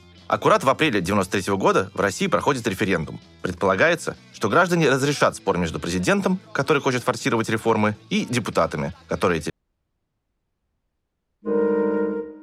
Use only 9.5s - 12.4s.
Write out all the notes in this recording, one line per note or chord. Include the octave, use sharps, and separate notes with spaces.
D2 G3 G#3 D#4 A#4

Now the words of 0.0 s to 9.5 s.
Аккурат в апреле 1993 года в России проходит референдум. Предполагается, что граждане разрешат спор между президентом, который хочет форсировать реформы, и депутатами, которые эти